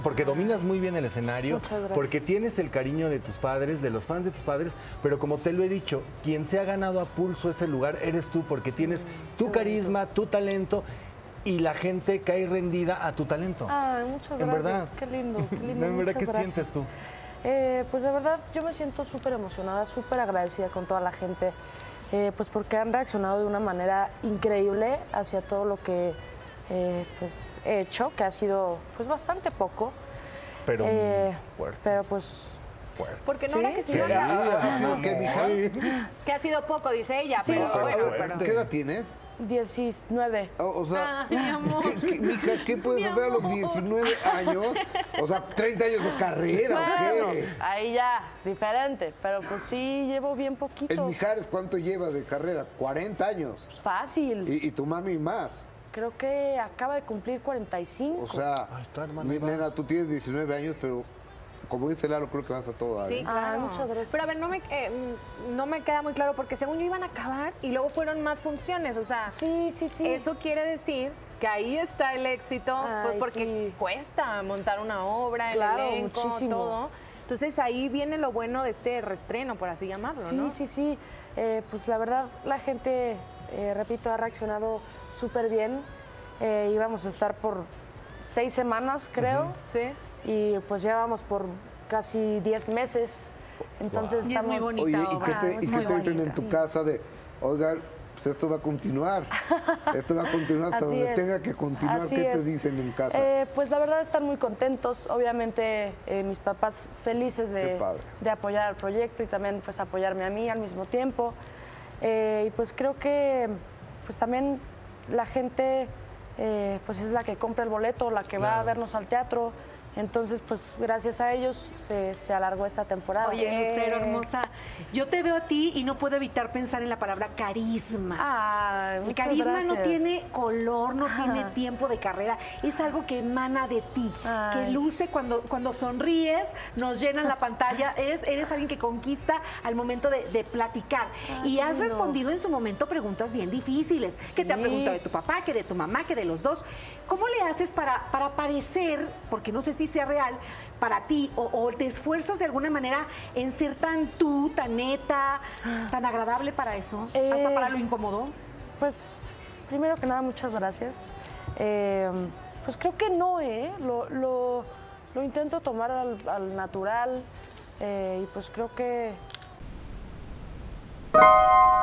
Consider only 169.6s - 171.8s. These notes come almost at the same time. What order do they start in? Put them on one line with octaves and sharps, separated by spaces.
D#5 F#5 C6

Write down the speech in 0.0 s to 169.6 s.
porque dominas muy bien el escenario, porque tienes el cariño de tus padres, de los fans de tus padres, pero como te lo he dicho, quien se ha ganado a pulso ese lugar eres tú, porque tienes tu carisma, tu talento. Y la gente cae rendida a tu talento. Ay, muchas En gracias. verdad. Qué lindo, qué lindo. En verdad, muchas ¿qué gracias. sientes tú? Eh, pues de verdad, yo me siento súper emocionada, súper agradecida con toda la gente, eh, pues porque han reaccionado de una manera increíble hacia todo lo que eh, pues, he hecho, que ha sido pues bastante poco. Pero Eh, fuerte. pero pues... Fuerte. Porque no era que Sí, sí, ¿ha- ha sido qué, mija? Que ha sido poco, dice ella, Sí, pero pero bueno. fuerte. ¿Qué edad tienes? 19. O, o sea, Ay, mi amor. ¿qué, qué, mija, ¿qué puedes Mi hacer a los amor. 19 años? O sea, 30 años de carrera, ¿o Bueno, qué? ahí ya, diferente, pero pues sí llevo bien El poquito. Mijares, ¿cuánto lleva de carrera? 40 años. Fácil. Y, y tu mami más. Creo que acaba de cumplir 45. O sea, mi nena, tú tienes 19 años, pero como dice Lalo, creo que vas a toda. Sí, ¿eh? claro. muchas gracias. Pero a ver, no me, eh, no me queda muy claro porque según yo iban a acabar y luego fueron más funciones. O sea, sí, sí, sí. Eso quiere decir que ahí está el éxito, pues, porque cuesta montar una obra, el Claro, elenco, muchísimo. todo. Entonces ahí viene lo bueno de este restreno, por así llamarlo, Sí, ¿no? sí, sí. Eh, pues la verdad, la gente, eh, repito, ha reaccionado súper bien. Eh, íbamos a estar por seis semanas, creo. Sí. Y pues llevamos por casi 10 meses. Entonces Y es muy estamos... bonita Oye, ¿y qué te, y qué te dicen en tu casa de, oigan, pues esto va a continuar? Esto va a continuar hasta Así donde es. tenga que continuar. Así ¿Qué te es. dicen en casa? Eh, pues la verdad están muy contentos. Obviamente eh, mis papás felices de, de apoyar el proyecto y también pues apoyarme a mí al mismo tiempo. Eh, y pues creo que pues también la gente eh, pues es la que compra el boleto, la que va a Claro. vernos al teatro. Entonces pues gracias a ellos se, se alargó esta temporada. Oye, Lucero, Eh, hermosa, yo te veo a ti y no puedo evitar pensar en la palabra carisma. el muchas carisma no gracias. tiene color, no tiene Ah. tiempo de carrera, es algo que emana de ti, que luce cuando, cuando sonríes, nos llenan la pantalla, eres, eres alguien que conquista al momento de, de platicar. Ay, y has respondido en su momento preguntas bien difíciles, que te ha preguntado de tu papá, que de tu mamá, que de los dos. ¿Cómo le haces para, para parecer, porque no sé si sea real, para ti, o, o te esfuerzas de alguna manera en ser tan tú, tan neta, tan agradable para eso? Hasta Eh, para lo incómodo. Pues, primero que nada, muchas gracias. Eh, pues creo que no, ¿eh? Lo, lo- lo intento tomar al, al natural eh, y pues creo que,